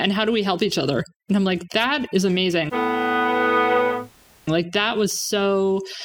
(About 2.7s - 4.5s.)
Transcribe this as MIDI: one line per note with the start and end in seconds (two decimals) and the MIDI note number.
2.73 3.99 45
2.73 3.99 59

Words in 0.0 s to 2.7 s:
And how do we help each other? And I'm like, that is amazing.